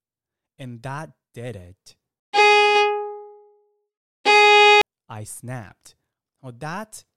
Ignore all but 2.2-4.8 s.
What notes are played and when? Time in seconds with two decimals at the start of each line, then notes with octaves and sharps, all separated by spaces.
2.35 G#4
4.26 G#4